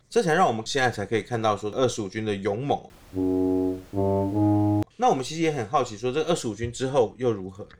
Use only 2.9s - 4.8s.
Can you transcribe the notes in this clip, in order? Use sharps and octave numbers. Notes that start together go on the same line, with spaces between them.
F#2
G2
G#2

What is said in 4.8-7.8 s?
那我们其实也很好奇，说这二十五军之后又如何？